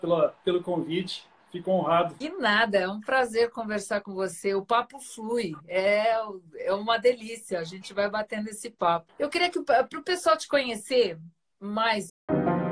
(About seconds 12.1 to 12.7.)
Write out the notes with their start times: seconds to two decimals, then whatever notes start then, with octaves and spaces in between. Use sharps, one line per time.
12.29 D#2 D3 F#3 B3 D#4
12.46 F3 F4